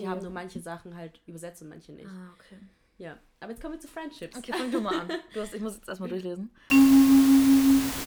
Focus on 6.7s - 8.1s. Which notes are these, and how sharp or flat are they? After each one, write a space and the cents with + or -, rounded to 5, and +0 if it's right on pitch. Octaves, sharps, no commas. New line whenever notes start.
C#4 -40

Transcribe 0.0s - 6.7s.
die haben nur manche Sachen halt übersetzt und manche nicht. Ah, okay. Ja, aber jetzt kommen wir zu Friendships. Okay, fang du mal an. Du hast, ich muss jetzt erstmal durchlesen.